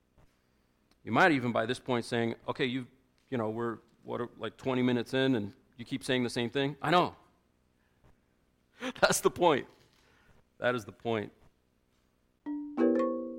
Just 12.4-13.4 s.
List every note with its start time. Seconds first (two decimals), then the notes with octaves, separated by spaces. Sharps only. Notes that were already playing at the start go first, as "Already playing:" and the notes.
12.46 D4
12.77 B3 E4 G4 A#4 B4 C#5
12.95 C5 C#6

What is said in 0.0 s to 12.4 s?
You might even by this point saying, okay, you you know, we're what are, like 20 minutes in and you keep saying the same thing. I know. That's the point. That is the point.